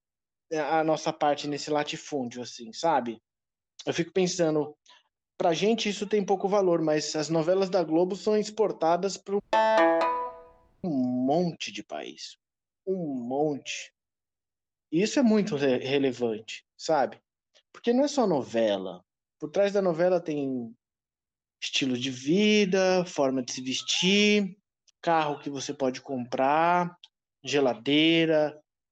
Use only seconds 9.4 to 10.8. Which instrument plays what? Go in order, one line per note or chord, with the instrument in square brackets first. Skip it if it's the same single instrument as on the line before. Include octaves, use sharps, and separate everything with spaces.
[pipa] A3
E3
B3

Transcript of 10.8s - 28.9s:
monte de país. Um monte. Isso é muito re relevante, sabe? Porque não é só novela. Por trás da novela tem estilo de vida, forma de se vestir, carro que você pode comprar, geladeira,